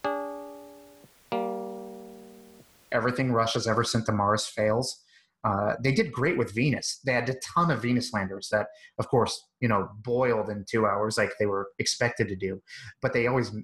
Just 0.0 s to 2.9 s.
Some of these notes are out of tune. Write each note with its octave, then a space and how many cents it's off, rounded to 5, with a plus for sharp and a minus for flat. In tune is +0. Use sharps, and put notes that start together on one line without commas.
D4 -35 G#4 -30
G3 -25 A#3 +0